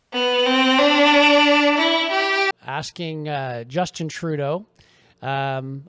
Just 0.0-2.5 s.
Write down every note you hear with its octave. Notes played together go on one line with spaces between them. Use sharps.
B3
C4
D4
E4
G4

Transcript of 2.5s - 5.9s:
asking uh, Justin Trudeau um,